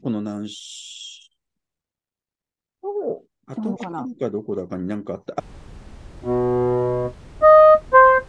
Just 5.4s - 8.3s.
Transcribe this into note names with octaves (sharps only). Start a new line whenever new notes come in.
B2
D#5
C5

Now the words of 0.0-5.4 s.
この南州。後書きかどこだかになんかあった。